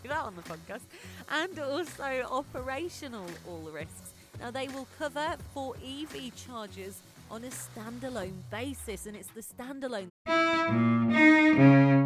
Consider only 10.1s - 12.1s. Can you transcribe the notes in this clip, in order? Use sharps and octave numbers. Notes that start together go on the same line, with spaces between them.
E4
A#2
D#4
C#3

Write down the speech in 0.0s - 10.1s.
that on the podcast. And also operational all risks. Now, they will cover for EV chargers on a standalone basis, and it's the standalone